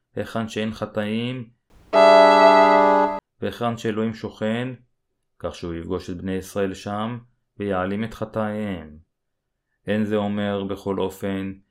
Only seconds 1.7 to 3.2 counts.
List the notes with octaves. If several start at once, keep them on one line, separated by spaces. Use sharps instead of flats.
G3 D4 G#4 E5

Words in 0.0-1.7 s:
היכן שאין חטאים,